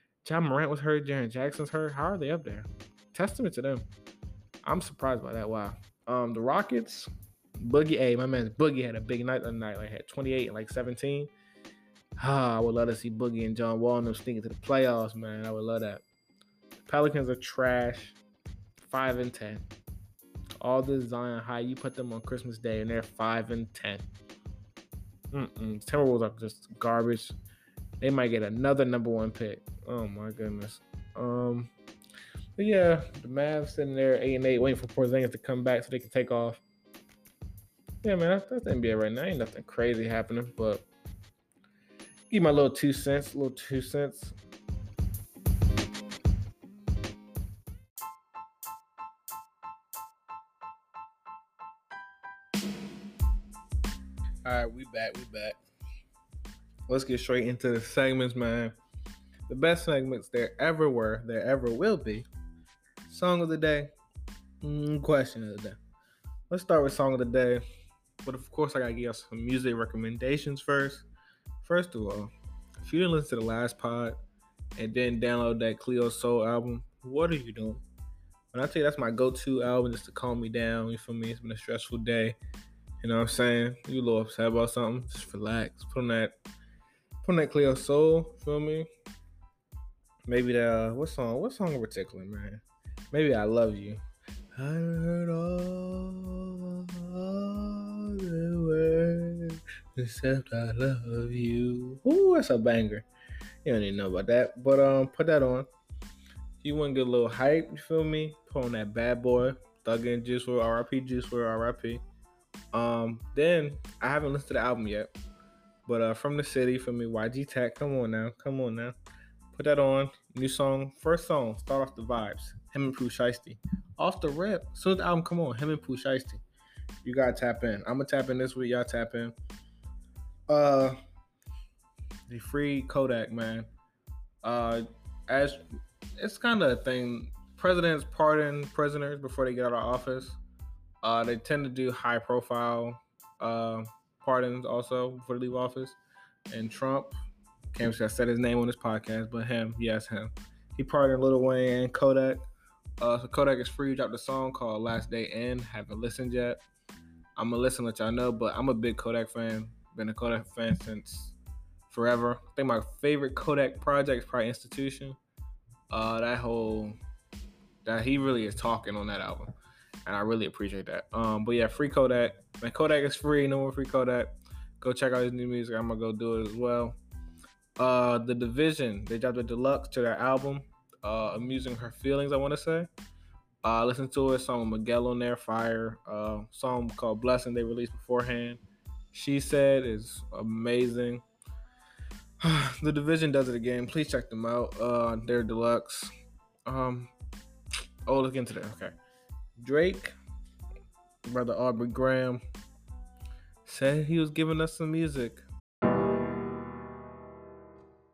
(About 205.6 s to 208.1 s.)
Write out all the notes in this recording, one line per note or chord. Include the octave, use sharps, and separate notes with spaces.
D#2 B2 E3 G3 B3